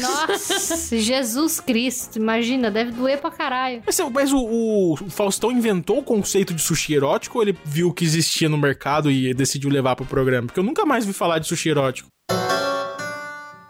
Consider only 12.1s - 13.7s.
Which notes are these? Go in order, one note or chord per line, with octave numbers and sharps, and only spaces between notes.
E3 F#3 A4 C5 D#5
C#4 G4 C#5 E5 G#5 A5
D4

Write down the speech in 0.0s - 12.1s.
Nossa, Jesus Cristo. Imagina, deve doer pra caralho. Mas, mas o, o- o Faustão inventou o conceito de sushi erótico ou ele viu que existia no mercado e decidiu levar pro programa? Porque eu nunca mais vi falar de sushi erótico.